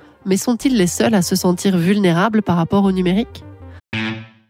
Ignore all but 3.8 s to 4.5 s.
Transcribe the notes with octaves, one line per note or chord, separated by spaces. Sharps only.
A2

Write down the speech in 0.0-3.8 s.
Mais sont-ils les seuls à se sentir vulnérables par rapport au numérique?